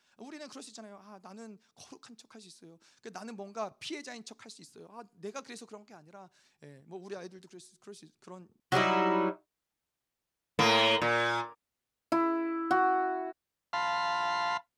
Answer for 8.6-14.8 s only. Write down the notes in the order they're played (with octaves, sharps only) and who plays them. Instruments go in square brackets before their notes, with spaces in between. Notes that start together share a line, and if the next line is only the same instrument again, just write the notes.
[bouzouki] F#3 G3 D#4 E4
[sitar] A2 A#3
A#2
[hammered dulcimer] E4
F#4
[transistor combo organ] F5 A5 B5 C6